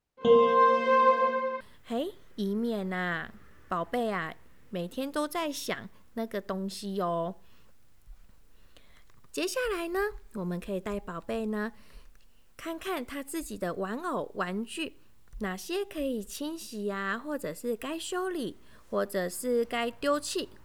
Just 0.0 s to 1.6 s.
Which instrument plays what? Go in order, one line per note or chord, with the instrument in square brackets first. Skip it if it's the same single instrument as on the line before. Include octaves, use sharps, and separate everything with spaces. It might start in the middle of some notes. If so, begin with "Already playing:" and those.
[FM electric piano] A#3 [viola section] C5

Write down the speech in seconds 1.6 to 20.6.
嘿，以免呐，宝贝啊，每天都在想那个东西哦。接下来呢，我们可以带宝贝呢。看看他自己的玩偶玩具，哪些可以清洗呀，或者是该修理，或者是该丢弃，